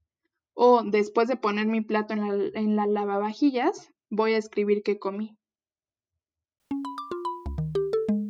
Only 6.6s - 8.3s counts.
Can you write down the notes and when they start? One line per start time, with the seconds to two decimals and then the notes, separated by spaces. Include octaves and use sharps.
6.71 C#4
6.85 B5
6.98 D6
7.11 F4
7.25 B5
7.46 C#2
7.58 D#3
7.75 G4
7.93 A4
8.09 G#3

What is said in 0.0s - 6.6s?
O después de poner mi plato en la, en la lavavajillas, voy a escribir qué comí.